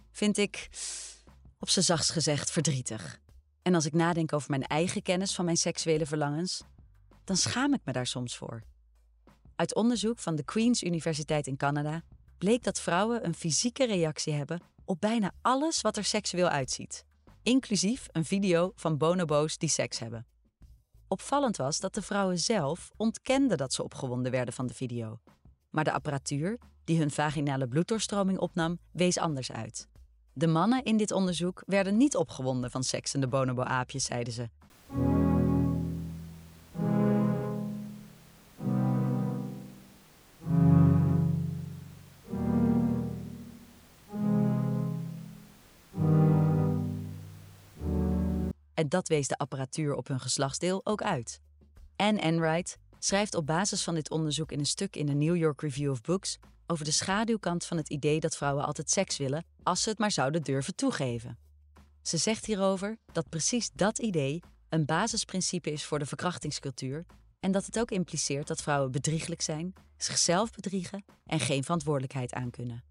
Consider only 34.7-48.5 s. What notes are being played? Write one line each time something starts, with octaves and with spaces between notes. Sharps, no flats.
E2 B2 G#3 C#4
C3 E3 G#3
C3 D#3 G3 B3
F#2 C#3 E3
E2 B2 G3 A#3
C3 E3 G#3
G2 D#3 G3 B3
D#2 D3 F#3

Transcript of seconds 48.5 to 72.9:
En dat wees de apparatuur op hun geslachtsdeel ook uit. Anne Enright, schrijft op basis van dit onderzoek in een stuk in de New York Review of Books over de schaduwkant van het idee dat vrouwen altijd seks willen als ze het maar zouden durven toegeven. Ze zegt hierover dat precies dat idee een basisprincipe is voor de verkrachtingscultuur en dat het ook impliceert dat vrouwen bedrieglijk zijn, zichzelf bedriegen en geen verantwoordelijkheid aankunnen.